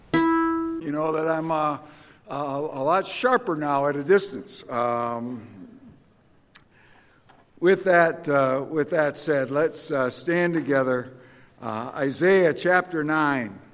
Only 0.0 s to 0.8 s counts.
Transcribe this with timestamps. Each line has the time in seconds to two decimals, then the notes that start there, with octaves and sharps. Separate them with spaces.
0.14 E4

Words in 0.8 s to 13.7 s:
you know, that I'm uh, uh, a lot sharper now at a distance. Um, with that, uh, with that said, let's uh, stand together. Uh, Isaiah chapter 9,